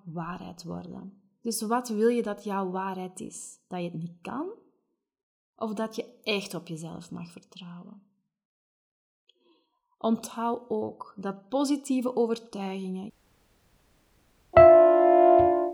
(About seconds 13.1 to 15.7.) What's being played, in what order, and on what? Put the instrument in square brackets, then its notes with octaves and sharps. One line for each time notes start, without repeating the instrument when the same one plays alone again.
[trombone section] D4 E4 F4 [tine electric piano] E5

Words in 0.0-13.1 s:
waarheid worden. Dus wat wil je dat jouw waarheid is? Dat je het niet kan? Of dat je echt op jezelf mag vertrouwen? Onthoud ook dat positieve overtuigingen